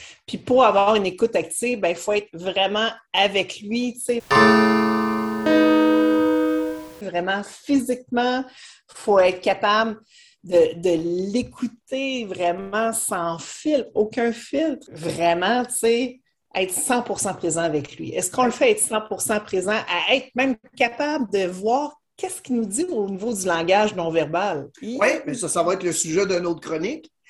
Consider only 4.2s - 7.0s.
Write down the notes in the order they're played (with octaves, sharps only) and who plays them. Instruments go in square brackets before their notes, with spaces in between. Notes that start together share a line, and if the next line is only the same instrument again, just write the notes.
[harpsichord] A2 C#3 [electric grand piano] C6 D6 A6
[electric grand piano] D#4 [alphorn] B4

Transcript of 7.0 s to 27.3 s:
vraiment physiquement. Il faut être capable de, l'écouter vraiment sans filtre, aucun filtre. Vraiment, tu sais, être 100% présent avec lui. Est-ce qu'on le fait être 100% présent, à être même capable de voir qu'est-ce qu'il nous dit au niveau du langage non verbal? Oui, mais ça, ça va être le sujet d'une autre chronique.